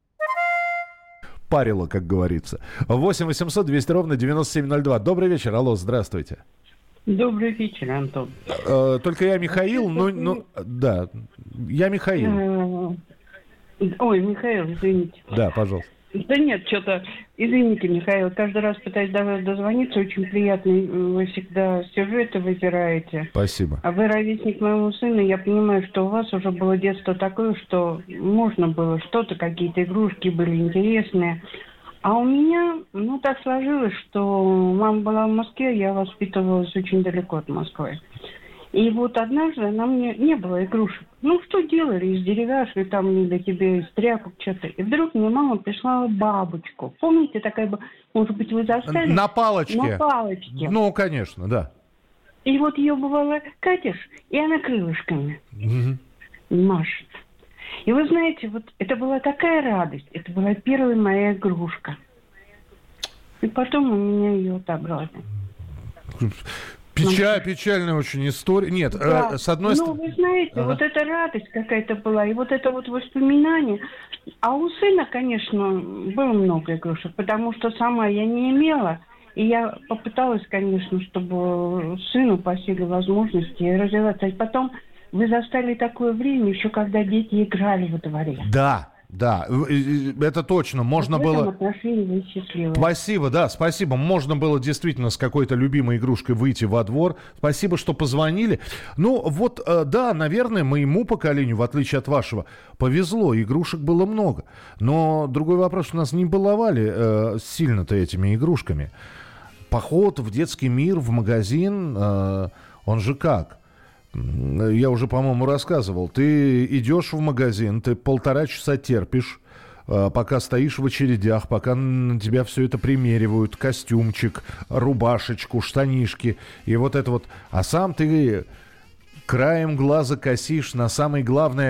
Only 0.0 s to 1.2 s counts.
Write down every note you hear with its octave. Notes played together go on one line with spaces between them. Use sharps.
D#5
C6
F5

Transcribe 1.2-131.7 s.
парило, как говорится. 8 800 200 ровно 9702. Добрый вечер. Алло, здравствуйте. Добрый вечер, Антон. Э, только я Михаил, ну, ну, да, я Михаил. Э, ой, Михаил, извините. Да, пожалуйста. Да нет, что-то, извините, Михаил, каждый раз пытаюсь до вас дозвониться, очень приятный, вы всегда сюжеты выбираете. Спасибо. А вы ровесник моего сына, я понимаю, что у вас уже было детство такое, что можно было что-то, какие-то игрушки были интересные. А у меня, ну, так сложилось, что мама была в Москве, я воспитывалась очень далеко от Москвы. И вот однажды она мне не было игрушек. Ну, что делали из деревяшки, там не для тебя, из тряпок, что-то. И вдруг мне мама прислала бабочку. Помните, такая, может быть, вы застали? На палочке. На палочке. Ну, конечно, да. И вот ее бывало катишь, и она крылышками угу. машет. И вы знаете, вот это была такая радость. Это была первая моя игрушка. И потом у меня ее отобрали. Печаль, печальная очень история. Нет, э, да. э, с одной стороны... Ну, вы знаете, ага. вот эта радость какая-то была, и вот это вот воспоминание. А у сына, конечно, было много игрушек, потому что сама я не имела. И я попыталась, конечно, чтобы сыну посили возможности развиваться. И потом вы застали такое время, еще когда дети играли во дворе. Да, да, это точно. Можно было... Спасибо, да, спасибо. Можно было действительно с какой-то любимой игрушкой выйти во двор. Спасибо, что позвонили. Ну, вот, э, да, наверное, моему поколению, в отличие от вашего, повезло. Игрушек было много. Но другой вопрос, у нас не баловали э, сильно-то этими игрушками. Поход в детский мир, в магазин, э, он же как? Я уже, по-моему, рассказывал, ты идешь в магазин, ты полтора часа терпишь, э, пока стоишь в очередях, пока на тебя все это примеривают, костюмчик, рубашечку, штанишки, и вот это вот. А сам ты краем глаза косишь на самый главный